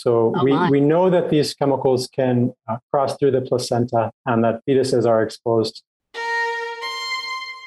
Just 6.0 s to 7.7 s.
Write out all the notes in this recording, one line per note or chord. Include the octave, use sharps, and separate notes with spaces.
A#4
C6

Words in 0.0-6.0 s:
So oh, we, we know that these chemicals can uh, cross through the placenta and that fetuses are exposed